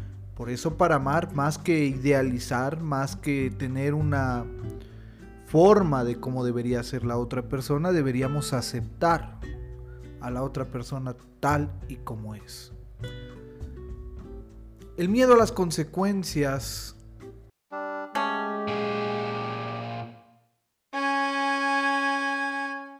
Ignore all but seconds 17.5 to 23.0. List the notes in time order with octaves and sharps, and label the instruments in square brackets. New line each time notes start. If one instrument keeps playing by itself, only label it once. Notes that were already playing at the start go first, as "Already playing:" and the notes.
[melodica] G3 D4
[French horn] G#3 [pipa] A3 C#4 [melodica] G4
[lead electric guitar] A#2 G#4
[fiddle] C#4 G#5